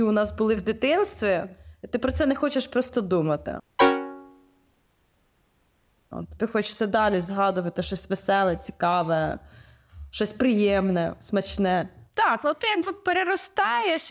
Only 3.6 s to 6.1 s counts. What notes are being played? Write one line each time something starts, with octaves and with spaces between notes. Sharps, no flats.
C#4 F#4 A#4 C#5 G5 B5